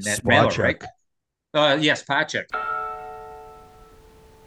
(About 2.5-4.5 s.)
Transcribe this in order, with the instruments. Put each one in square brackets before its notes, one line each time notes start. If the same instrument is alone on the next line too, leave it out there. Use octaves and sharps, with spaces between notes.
[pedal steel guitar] A4 D#5 F#5 E6 F6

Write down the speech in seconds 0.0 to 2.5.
Net Miller, right? Uh, yes, Pacek.